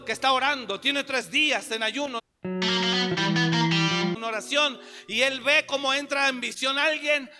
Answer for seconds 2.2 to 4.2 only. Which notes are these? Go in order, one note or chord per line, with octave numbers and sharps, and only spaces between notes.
F#3
A3
A#3
A#3
B3
F3
E3 G3
B3
A#3
G3
F3